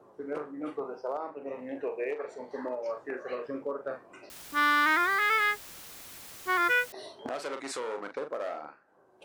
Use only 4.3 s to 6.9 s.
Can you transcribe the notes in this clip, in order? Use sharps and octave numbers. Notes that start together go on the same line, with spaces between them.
D4
D#4
F4
G4
G#4
A4
G#4
F#4
F4
B4